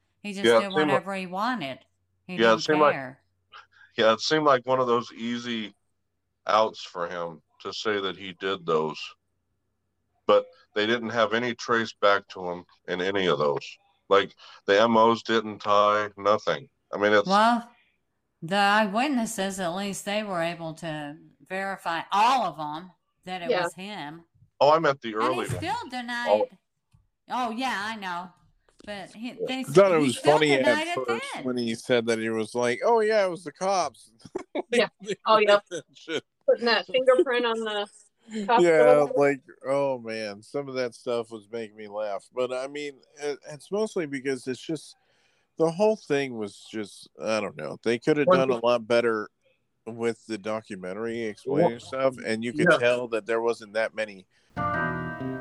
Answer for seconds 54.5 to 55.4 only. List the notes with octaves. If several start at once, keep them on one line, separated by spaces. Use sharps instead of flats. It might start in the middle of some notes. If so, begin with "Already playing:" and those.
F1 A#1 A#3 D4
E2 B2 D#4 E4
C3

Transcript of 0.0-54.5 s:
He just Yeah, did seemed like- whatever he wanted. He Yeah, it didn't seemed like- yeah, it seemed like one of those easy outs for him to say that he did those, but they didn't have any trace back to him in any of those. Like the MOs didn't tie, nothing. I mean, it's Well, the eyewitnesses, at least they were able to verify all of them that it Yeah. was him. oh, I meant the And early he one. still denied. Oh. oh, yeah, I know. But he, they I thought it was funny at first then. when he said that he was like, "Oh yeah, it was the cops." Like, oh, Yeah. Oh, yep. shit. Putting that fingerprint on the yeah, like oh man, some of that stuff was making me laugh. But I mean, it, it's mostly because it's just the whole thing was just I don't know. They could have done a lot better with the documentary explaining Well, stuff, and you could yeah. tell that there wasn't that many